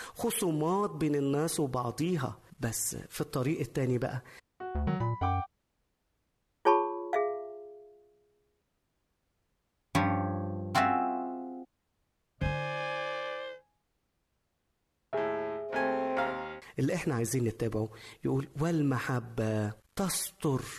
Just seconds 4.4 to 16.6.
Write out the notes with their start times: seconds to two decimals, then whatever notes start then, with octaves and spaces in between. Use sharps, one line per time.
4.60 F#4
4.75 D2
4.87 D#3 F#3
5.00 A#2 B5
5.21 F#2 F#5 G5 D6
6.65 F4 G#4 C#5 A5 B5 C#6
7.13 G#4 E5 F5
9.95 G2 F3 G4 C#5
10.75 C4 F4 F#4 G#4 E5
12.42 D3 E4 C5 D5 G#5
15.13 D#2 A2 G#4 E5
15.72 D#2 A3 C4 G#5
16.17 D#2 F5 A#5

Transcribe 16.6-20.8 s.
اللي إحنا عايزين نتبعه يقول والمحبة تستر